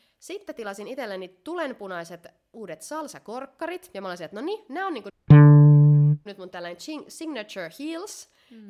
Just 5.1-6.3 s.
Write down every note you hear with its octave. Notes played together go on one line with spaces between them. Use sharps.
D3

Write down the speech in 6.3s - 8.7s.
nyt mun tällainen signature heels, mm.